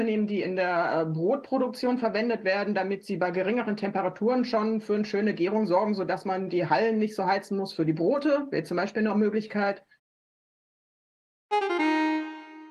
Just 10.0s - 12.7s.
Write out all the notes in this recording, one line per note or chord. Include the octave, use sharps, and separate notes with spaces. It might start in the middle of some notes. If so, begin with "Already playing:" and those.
G#4
G4
F4
D#4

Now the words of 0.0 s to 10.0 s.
nehmen, die in der äh, Brotproduktion verwendet werden, damit sie bei geringeren Temperaturen schon für eine schöne Gärung sorgen, sodass man die Hallen nicht so heizen muss für die Brote. Wäre zum Beispiel eine Möglichkeit.